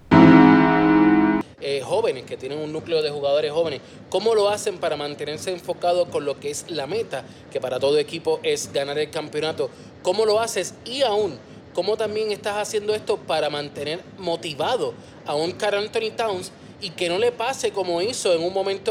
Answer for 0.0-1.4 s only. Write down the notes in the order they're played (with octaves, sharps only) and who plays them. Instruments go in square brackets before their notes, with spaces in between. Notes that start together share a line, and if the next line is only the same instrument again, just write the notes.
[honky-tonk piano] G#2 E3 C4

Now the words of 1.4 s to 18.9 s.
Eh, jóvenes, que tienen un núcleo de jugadores jóvenes, ¿cómo lo hacen para mantenerse enfocados con lo que es la meta, que para todo equipo es ganar el campeonato? ¿Cómo lo haces? Y aún, ¿cómo también estás haciendo esto para mantener motivado a un Carl Anthony Towns y que no le pase como hizo en un momento